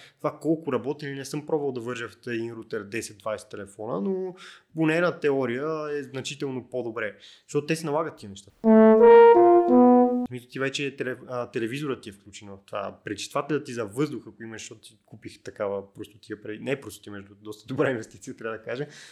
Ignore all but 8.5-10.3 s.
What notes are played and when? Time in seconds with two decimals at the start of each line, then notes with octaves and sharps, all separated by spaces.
8.65 A3
9.00 A#4
9.35 F4
9.69 B3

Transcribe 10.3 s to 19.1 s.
Смисъл ти вече а, телевизорът ти е включен в това. Пречиствателят ти за въздух, ако имаш, защото ти купих такава простотия преди. Не простотия, между доста добра инвестиция, трябва да кажа,